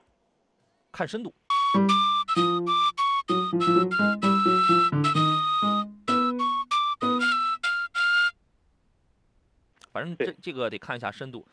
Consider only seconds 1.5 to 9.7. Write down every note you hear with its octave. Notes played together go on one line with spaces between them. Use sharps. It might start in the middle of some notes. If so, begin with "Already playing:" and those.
Already playing: C#6
G3
D6
E6
F3 D#6
D6
C#6
F#3 D#6
F3
E6
F3
F#3
F6
G#3
G3 E6
F#3
F3
D3
E6
D#3 D#6
G#3
B3 E6
C#6
D6
B3 D#6
F6
E6
F6
F6